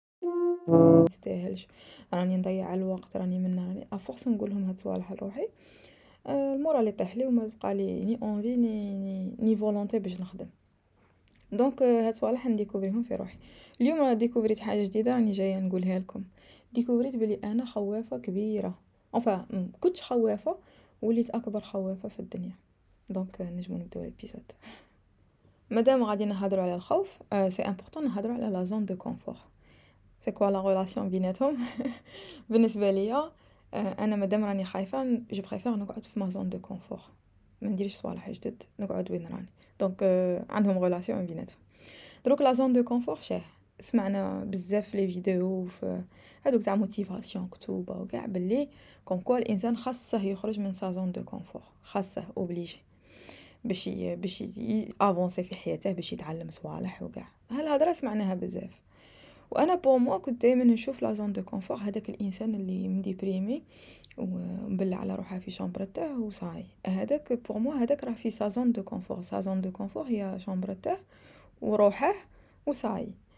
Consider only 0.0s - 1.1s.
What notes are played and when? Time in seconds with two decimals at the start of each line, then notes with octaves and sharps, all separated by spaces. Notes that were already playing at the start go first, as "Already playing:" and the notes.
0.24 F4
0.69 G#2 C#3 E3